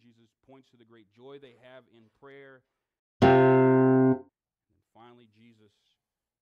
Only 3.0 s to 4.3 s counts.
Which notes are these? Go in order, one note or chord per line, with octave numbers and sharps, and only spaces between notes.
C3 C4 F4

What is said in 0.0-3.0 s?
Jesus points to the great joy they have in prayer.